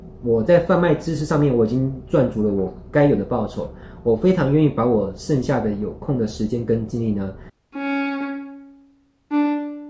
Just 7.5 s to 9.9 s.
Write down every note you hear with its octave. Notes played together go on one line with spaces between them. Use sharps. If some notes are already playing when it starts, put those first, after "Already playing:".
C#4
D4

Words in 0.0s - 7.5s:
我在贩卖知识上面我已经赚足了我该有的报酬，我非常愿意把我剩下的有空的时间跟精力呢。